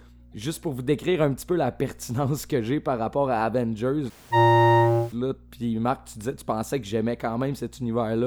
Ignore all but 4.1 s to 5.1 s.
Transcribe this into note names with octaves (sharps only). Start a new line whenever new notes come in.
A#2 A#5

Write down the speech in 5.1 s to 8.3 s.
là, puis Marc, tu disais, tu pensais que j'aimais quand même cet univers-là.